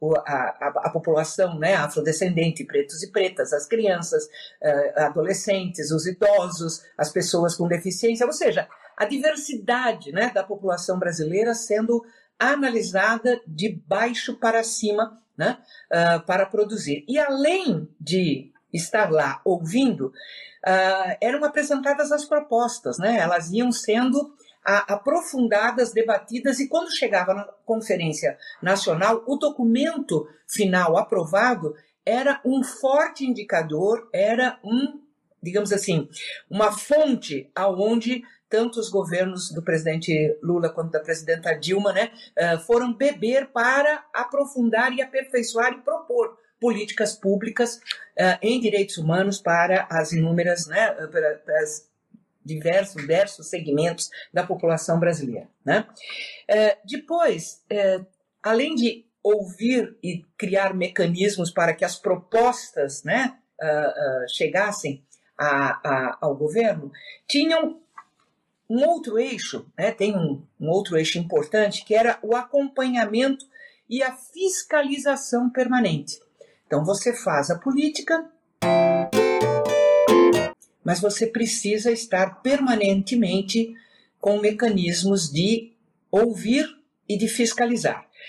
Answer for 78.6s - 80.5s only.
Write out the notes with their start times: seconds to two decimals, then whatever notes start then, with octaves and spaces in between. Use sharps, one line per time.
78.62 C#3 F3 E4 E5 G5
79.13 C4 F#4 A4
79.41 B2 D5
79.65 B4 D5
80.08 A#3 C4 C#4 E4 F4 A4
80.33 E2 D#5 A#5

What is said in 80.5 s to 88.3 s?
mas você precisa estar permanentemente com mecanismos de ouvir e de fiscalizar.